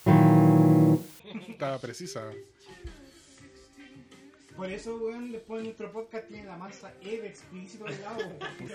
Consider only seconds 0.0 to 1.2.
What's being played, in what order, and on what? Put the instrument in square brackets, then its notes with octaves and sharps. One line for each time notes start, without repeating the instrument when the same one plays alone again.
[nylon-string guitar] A#2 D#3 E3 F#3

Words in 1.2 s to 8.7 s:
está precisa. Por eso, weón, después de nuestro podcast tiene la mansa E de explícito al lado.